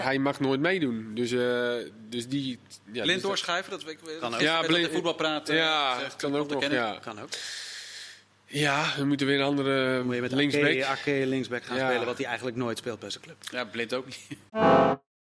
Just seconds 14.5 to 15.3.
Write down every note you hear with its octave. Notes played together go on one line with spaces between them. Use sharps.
F#2 C#3 E3 A3 C4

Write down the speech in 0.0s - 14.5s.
hij mag nooit meedoen. Dus, eh, dus die... Ja, Blind dus- doorschuiven, dat ik Kan ook. ja, blind blind- voetbal praten. Ja, zegt, kan ook nog. Ja. Kan ook. ja, we moeten weer een andere Moet je met linksback. Ake, Ake linksback gaan Ja. spelen... wat hij eigenlijk nooit speelt bij zijn club. Ja, blind ook niet.